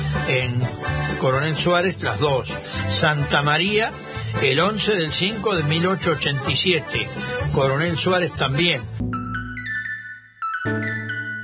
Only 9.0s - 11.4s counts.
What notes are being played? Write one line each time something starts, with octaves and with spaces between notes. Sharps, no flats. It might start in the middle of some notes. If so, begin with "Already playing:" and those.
Already playing: A1 A2 F#3 B3
E6
F#6
B6
A6
F#6
A6
E6
F#6
A2 A3 D4 A6
B6
A6
F#6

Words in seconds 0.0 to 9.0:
en Coronel Suárez las dos Santa María el 11 del 5 de 1887 Coronel Suárez también